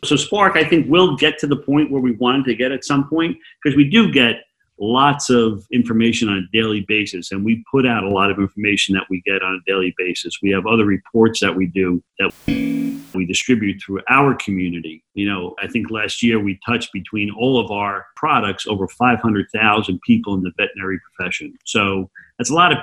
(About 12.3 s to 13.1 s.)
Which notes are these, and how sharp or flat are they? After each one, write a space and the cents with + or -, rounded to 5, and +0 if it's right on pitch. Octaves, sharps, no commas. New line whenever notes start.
E3 +0 A#3 +0 C#4 +0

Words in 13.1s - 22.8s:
we distribute through our community you know i think last year we touched between all of our products over 500000 people in the veterinary profession so that's a lot of